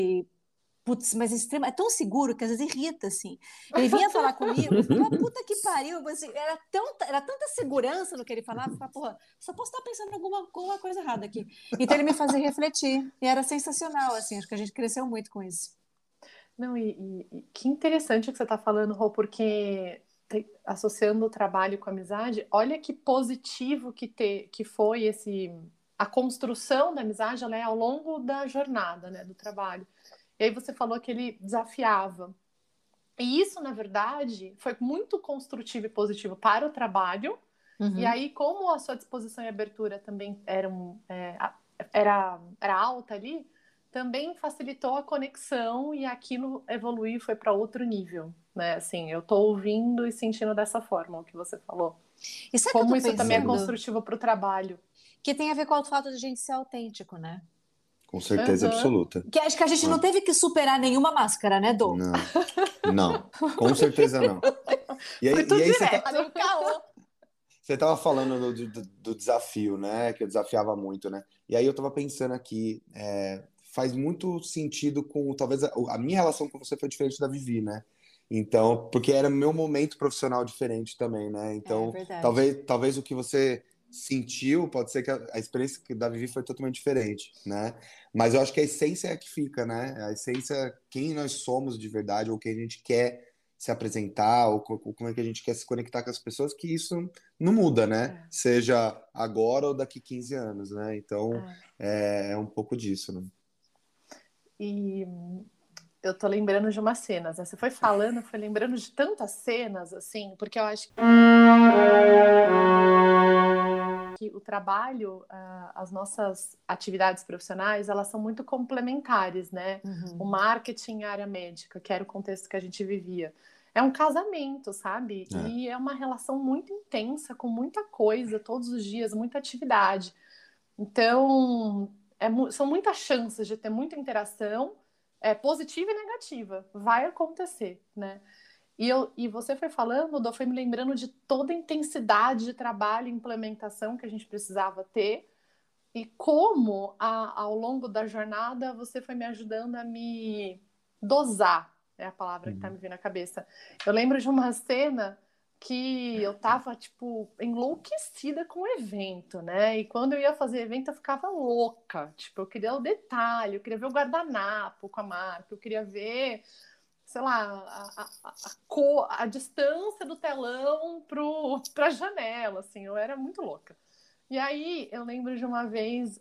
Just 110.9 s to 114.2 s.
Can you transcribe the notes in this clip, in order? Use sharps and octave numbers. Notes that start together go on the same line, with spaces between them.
A#3
G#3
F#3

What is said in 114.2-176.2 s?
que o trabalho, as nossas atividades profissionais, elas são muito complementares, né? Uhum. O marketing e a área médica, que era o contexto que a gente vivia. É um casamento, sabe? É. E é uma relação muito intensa, com muita coisa, todos os dias, muita atividade. Então, é, são muitas chances de ter muita interação é, positiva e negativa. Vai acontecer, né? E, eu, e você foi falando, Dô, foi me lembrando de toda a intensidade de trabalho e implementação que a gente precisava ter e como a, ao longo da jornada você foi me ajudando a me dosar, é a palavra que está me vindo à cabeça. Eu lembro de uma cena que eu tava, tipo, enlouquecida com o evento, né? E quando eu ia fazer evento, eu ficava louca. Tipo, eu queria o detalhe, eu queria ver o guardanapo com a marca, eu queria ver, sei lá, a, a, a, cor, a distância do telão pro, pra janela, assim, eu era muito louca. E aí, eu lembro de uma vez